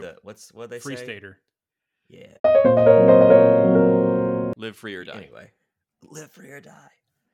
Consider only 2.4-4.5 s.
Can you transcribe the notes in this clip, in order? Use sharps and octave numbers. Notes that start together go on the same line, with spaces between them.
D#5
C#5
A#2 C5
D#5
A#4 C#5
F#3 C4
C5 D#5
D#5
A#2 A#4 C#5
F#3 C4
A#4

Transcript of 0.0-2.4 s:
The, what's what they free say? Free stater. Yeah.